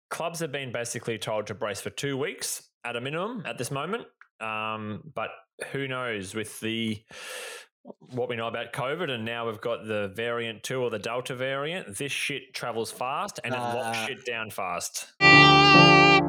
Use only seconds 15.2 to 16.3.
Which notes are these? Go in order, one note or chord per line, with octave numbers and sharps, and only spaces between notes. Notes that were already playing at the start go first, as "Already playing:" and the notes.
Already playing: D2 D3 F3 G4
D2
D3 F3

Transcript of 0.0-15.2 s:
clubs have been basically told to brace for two weeks at a minimum at this moment. Um, but who knows with the what we know about COVID, and now we've got the variant two or the Delta variant. This shit travels fast and it locks Uh, shit down fast.